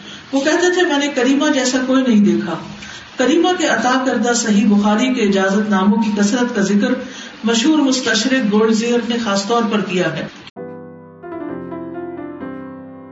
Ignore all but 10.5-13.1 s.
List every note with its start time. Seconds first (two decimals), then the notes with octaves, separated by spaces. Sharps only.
10.56 G2 E3 B3
11.23 F4
11.32 E4
11.40 D4
11.48 F2 C3 F3 C4
11.71 E4
11.94 F4
12.17 D4
12.40 G2 E3 C4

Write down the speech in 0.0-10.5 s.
وہ کہتے تھے، میں نے کریمہ جیسا کوئی نہیں دیکھا۔ کریمہ کے عطا کردہ صحیح بخاری کے اجازت ناموں کی کثرت کا ذکر مشہور مستشرق گولڈ نے خاص طور پر کیا ہے۔